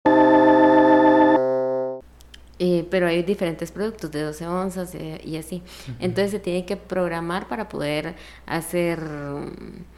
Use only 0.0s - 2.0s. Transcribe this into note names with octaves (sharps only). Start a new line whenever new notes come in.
C3 D#4 A5